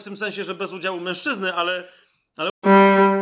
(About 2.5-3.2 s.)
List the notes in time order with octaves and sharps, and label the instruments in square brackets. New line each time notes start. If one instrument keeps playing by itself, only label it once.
[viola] G3